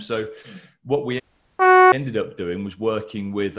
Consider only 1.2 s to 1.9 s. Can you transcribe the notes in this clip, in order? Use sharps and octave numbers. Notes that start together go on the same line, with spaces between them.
F#4